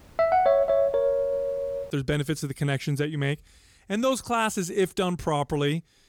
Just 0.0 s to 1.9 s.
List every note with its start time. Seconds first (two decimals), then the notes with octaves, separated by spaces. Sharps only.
0.19 E5
0.32 F#5
0.46 C#5 E5
0.68 C#5 E5
0.94 A#4 C#5